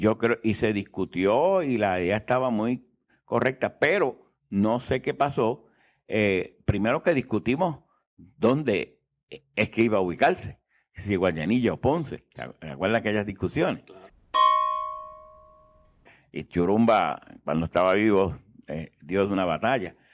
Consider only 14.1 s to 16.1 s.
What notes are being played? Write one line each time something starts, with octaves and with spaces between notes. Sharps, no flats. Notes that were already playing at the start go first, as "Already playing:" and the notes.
D#5 C6 C#6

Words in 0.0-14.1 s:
yo creo, y se discutió y la idea estaba muy correcta, pero no sé qué pasó. Eh, primero que discutimos dónde es que iba a ubicarse, si Guayanilla o Ponce. ¿Recuerdan aquellas discusiones?